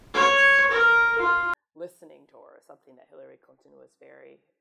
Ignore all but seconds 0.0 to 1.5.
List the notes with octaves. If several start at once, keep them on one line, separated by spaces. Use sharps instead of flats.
C#5
A#4
F4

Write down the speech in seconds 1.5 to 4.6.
listening tour, something that Hillary Clinton was very,